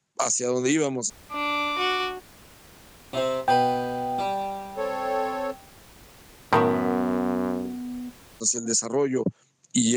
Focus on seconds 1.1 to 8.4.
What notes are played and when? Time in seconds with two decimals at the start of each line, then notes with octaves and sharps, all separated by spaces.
1.32 D4 D6
1.78 F#4
3.13 C3 C4
3.48 B2 B4 G5
4.19 G3
4.77 C4 A4 C#5
6.53 F#2 A2 D#3 B3 A#4 E5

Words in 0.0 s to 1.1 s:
hacia donde íbamos,